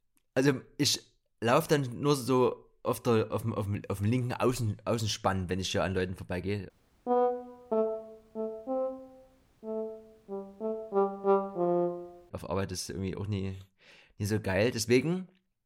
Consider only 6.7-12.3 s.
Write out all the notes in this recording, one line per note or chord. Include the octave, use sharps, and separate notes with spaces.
B3
A3
A3
C4
A3
G3
A3
G3
G3
F3